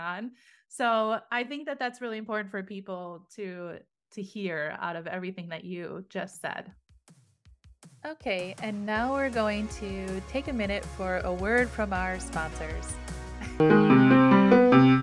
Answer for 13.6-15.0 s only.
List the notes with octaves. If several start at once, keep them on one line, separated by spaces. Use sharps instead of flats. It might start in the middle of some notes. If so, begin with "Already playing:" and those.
Already playing: D#3
G#3
C3
C4
G3
B3
C3